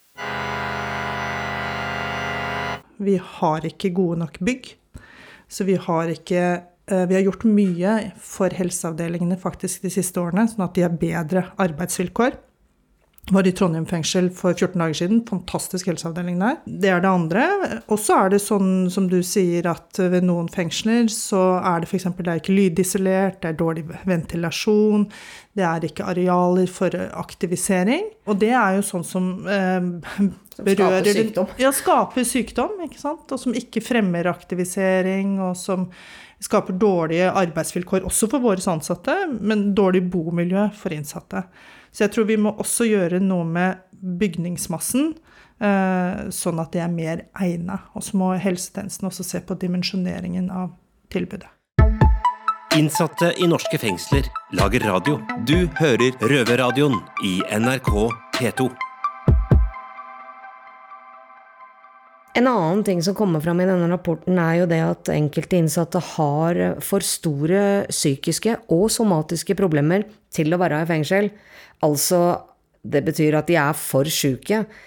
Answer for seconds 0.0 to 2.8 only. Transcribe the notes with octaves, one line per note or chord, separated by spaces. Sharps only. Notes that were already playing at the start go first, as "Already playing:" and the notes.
E2 C3 G#3 F5 B5 F#6